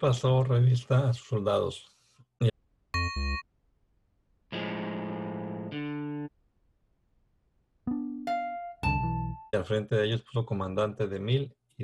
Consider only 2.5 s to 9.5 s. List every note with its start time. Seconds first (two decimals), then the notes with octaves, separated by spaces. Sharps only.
2.94 F2 C#6 A#6
3.16 C#2
4.52 A2 F3 G#3
5.72 D3
7.87 B3 D4
8.27 F5
8.83 F1 C2 D3 A5
8.99 B1 E3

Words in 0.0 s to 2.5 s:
pasó revista a sus soldados y